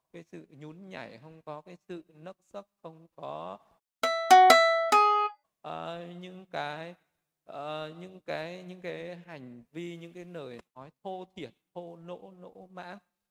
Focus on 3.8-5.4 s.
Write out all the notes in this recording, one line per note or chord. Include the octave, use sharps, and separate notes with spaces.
E5
F#4
E5
G#4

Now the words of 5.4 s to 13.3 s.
uh, những cái uh, những cái những cái hành vi những cái lời nói thô thiển thô lỗ lỗ mãng uh,